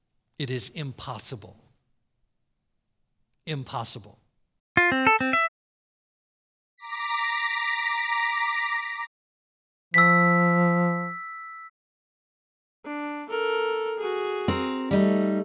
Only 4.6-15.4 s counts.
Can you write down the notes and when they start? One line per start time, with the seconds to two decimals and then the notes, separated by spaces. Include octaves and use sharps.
4.77 F4
4.92 C4
5.07 A4
5.21 C4
5.33 E5
6.78 A#5 D6 A#6 B6
9.94 F3 E6 B6
12.85 D4
13.30 A4 A#4
13.98 F#4 G#4
14.48 C4 A#4
14.91 G3 A3 D#4